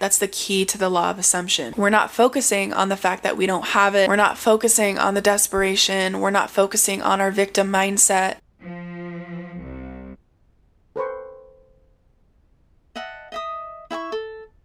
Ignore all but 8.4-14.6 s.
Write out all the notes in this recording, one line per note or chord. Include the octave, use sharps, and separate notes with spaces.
F3
C2
A4 B4 C5 C#6
D#5 E5 F#5 A5
D#5 E5 D#6
E4 E5 G#5 C#6
A4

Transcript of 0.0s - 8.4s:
That's the key to the law of assumption. We're not focusing on the fact that we don't have it, we're not focusing focusing on the desperation. We're not focusing on our victim mindset.